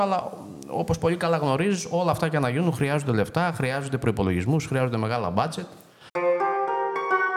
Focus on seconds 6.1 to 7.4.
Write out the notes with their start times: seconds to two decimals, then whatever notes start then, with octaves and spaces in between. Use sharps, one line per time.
6.15 F3
6.40 G4
6.68 A#4
6.96 C#6
7.10 F#4